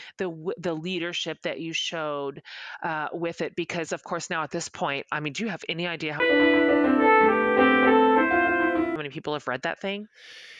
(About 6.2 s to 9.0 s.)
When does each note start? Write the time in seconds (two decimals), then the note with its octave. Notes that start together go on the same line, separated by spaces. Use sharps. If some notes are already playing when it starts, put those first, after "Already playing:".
Already playing: E4 B4
6.29 D4
6.40 E4
6.54 E4
6.69 D4
6.84 C4
6.98 B3 A4
7.21 A3
7.28 B3 G4
7.42 B3
7.57 C4 G4
7.70 B3
7.83 C4 A4
8.17 E4 C5
8.31 F4
8.45 F4
8.60 E4
8.75 E4